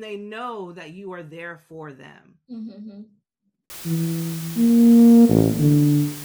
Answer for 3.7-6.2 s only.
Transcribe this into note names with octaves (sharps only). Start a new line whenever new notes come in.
E3
A#3
A1
D3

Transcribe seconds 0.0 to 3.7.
they know that you are there for them mm-hmm.